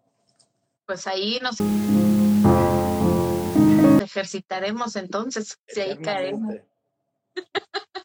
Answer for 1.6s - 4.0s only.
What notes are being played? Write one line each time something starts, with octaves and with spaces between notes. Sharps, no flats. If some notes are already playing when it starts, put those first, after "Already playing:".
Already playing: G#2 F3 G#4
G#2
F3
F2 F3
F2 F3
G#2 D#3 D#4
D#4
C#4